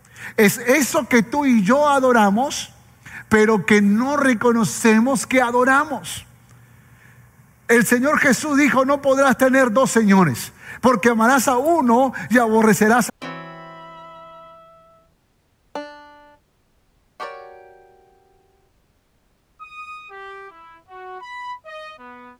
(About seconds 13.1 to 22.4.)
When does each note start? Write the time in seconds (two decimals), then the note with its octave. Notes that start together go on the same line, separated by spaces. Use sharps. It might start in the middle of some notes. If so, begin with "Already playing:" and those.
13.22 E3 C4 F#4 C#5 E5 B5
15.75 D4
17.20 F#4 G4 A#4 C#5 D5
19.61 D#6
20.10 G4
20.51 E4
20.88 F#4
21.21 B5
21.66 D#5
21.99 B3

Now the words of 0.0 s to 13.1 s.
es eso que tú y yo adoramos, pero que no reconocemos que adoramos. El Señor Jesús dijo, no podrás tener dos señores, porque amarás a uno y aborrecerás